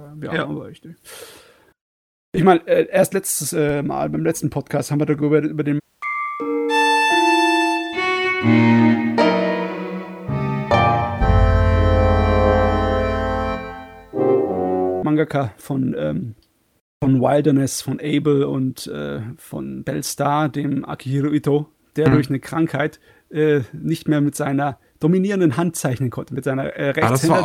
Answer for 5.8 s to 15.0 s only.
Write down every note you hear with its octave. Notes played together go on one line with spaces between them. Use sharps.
D6 C7 C#7
D4 A#4
A5
E4 F4 F5
F#4
A#2 D#4
F#3 D#4 E4 A#4 B4 D5
C#3 G#3 C4 G4 A4 D#5
F#2 A#2 D3 F#3 D5 G5
G#1 F2 A3 C4 G5
G#2
A#2 C#3 C4 D#4 F#4 G4
F#2 F#4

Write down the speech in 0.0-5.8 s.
wir Ja. haben aber echt. Ich meine, äh, erst letztes äh, Mal, beim letzten Podcast, haben wir darüber über den